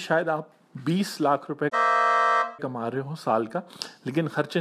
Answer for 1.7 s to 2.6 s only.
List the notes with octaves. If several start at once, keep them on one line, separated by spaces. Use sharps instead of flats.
A#3 C5 D#5 E5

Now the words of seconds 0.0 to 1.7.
شاید آپ بیس لاکھ روپے